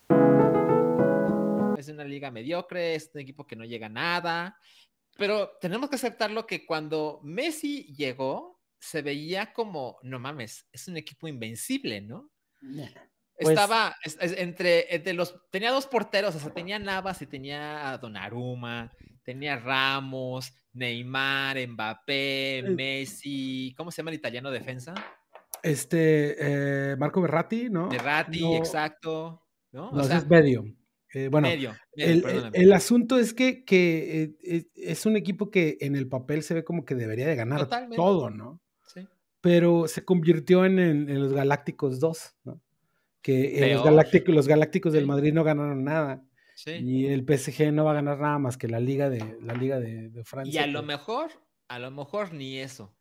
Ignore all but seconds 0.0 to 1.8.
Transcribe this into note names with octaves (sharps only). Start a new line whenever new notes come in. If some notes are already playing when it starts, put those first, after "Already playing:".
C#3 E3 G#3 B3
E3 B3 A4
G#4
E3 B3 A4
E3 G#3 C#4 B4
E3 G#3 C#4
G#3 B3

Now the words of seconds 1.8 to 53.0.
Es una liga mediocre, es un equipo que no llega a nada. Pero tenemos que aceptarlo que cuando Messi llegó, se veía como, no mames, es un equipo invencible, ¿no? Pues Estaba entre, entre, los, tenía dos porteros, o sea, tenía Navas y tenía Donnarumma, tenía Ramos, Neymar, Mbappé, Messi, ¿cómo se llama el italiano defensa? Este, eh, Marco Berratti, ¿no? Berratti, exacto. No, no es medio. Eh, bueno, medio, el, el, asunto es que, que eh, es un equipo que en el papel se ve como que debería de ganar todo, ¿no? Pero se convirtió en, los Galácticos 2, ¿no? Que los, Galácticos, los Galácticos del Madrid no ganaron nada. Y el PSG no va a ganar nada más que la Liga de, la Liga de, Francia. Y a lo mejor, a lo mejor ni eso.